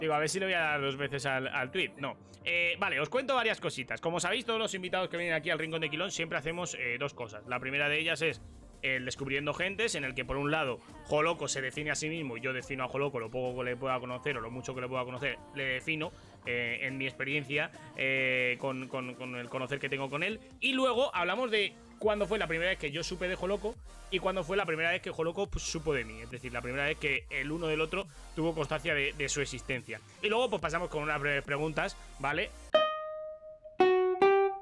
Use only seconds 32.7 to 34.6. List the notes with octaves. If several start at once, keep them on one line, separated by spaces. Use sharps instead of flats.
D#5
F#4
G4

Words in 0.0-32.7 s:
Digo, a ver si le voy a dar dos veces al, al tweet. No. Eh, vale, os cuento varias cositas. Como sabéis, todos los invitados que vienen aquí al Rincón de Quilón siempre hacemos eh, dos cosas. La primera de ellas es el Descubriendo Gentes, en el que por un lado Joloco se define a sí mismo y yo defino a Joloco lo poco que le pueda conocer o lo mucho que le pueda conocer, le defino eh, en mi experiencia eh, con, el conocer que tengo con él. Y luego hablamos de cuándo fue la primera vez que yo supe de Joloco y cuándo fue la primera vez que Joloco pues, supo de mí. Es decir, la primera vez que el uno del otro tuvo constancia de, de su existencia. Y luego pues pasamos con unas breves preguntas, ¿vale?